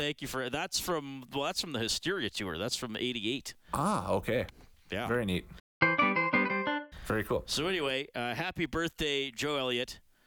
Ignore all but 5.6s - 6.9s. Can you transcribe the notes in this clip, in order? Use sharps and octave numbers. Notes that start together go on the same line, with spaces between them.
E3 C5
G3 B3 D4 D5
E3 C5
G3 B3 D4 C5
B4
G3 C5
D4